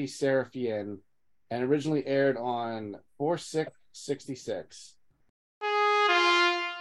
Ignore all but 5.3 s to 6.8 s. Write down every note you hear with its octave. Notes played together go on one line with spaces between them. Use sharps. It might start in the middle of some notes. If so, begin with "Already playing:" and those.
G#4
F4